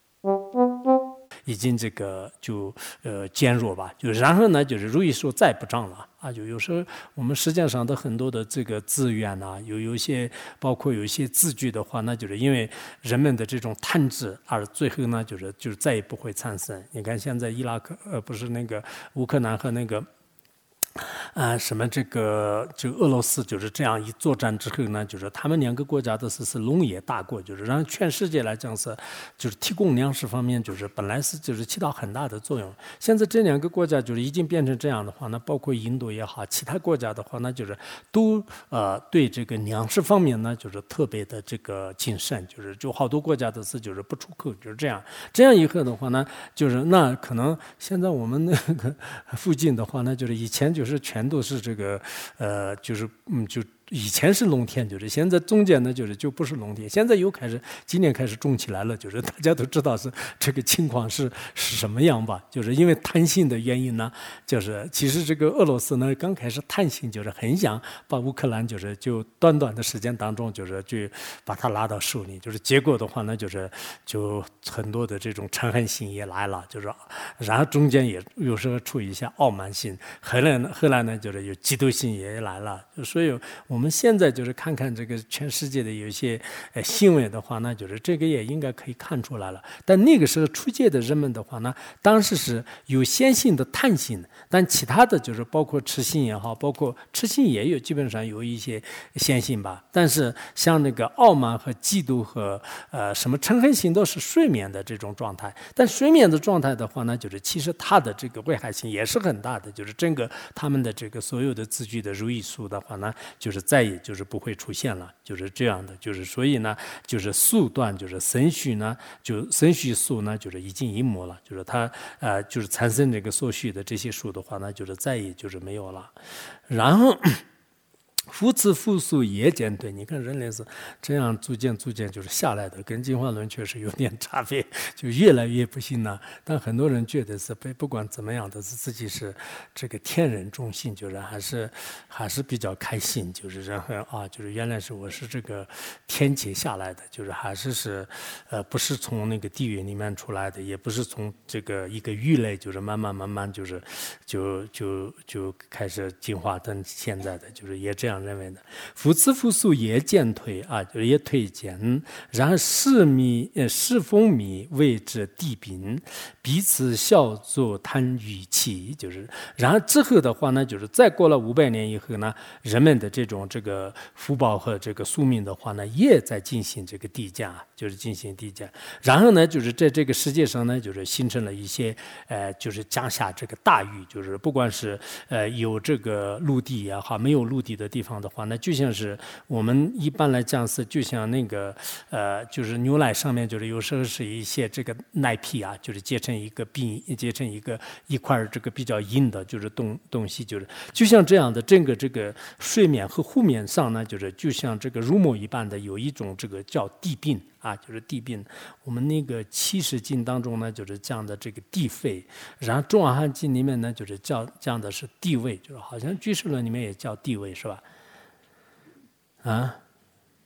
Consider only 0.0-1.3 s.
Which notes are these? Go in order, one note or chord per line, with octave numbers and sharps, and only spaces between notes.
G3
B3
C4